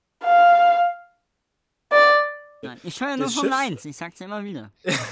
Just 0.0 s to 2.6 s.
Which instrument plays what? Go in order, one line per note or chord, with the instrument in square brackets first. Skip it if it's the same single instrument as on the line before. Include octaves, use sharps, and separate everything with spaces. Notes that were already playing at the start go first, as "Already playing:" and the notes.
[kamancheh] F5
D5